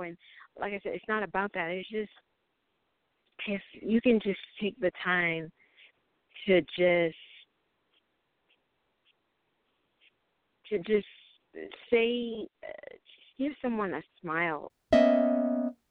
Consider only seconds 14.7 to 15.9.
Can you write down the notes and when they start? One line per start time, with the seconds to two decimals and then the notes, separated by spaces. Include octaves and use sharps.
14.93 A#3 B3 C#4 D#5 E5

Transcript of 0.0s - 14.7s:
And like I said, it's not about that. It's just if you can just take the time to just to just say uh, give someone a smile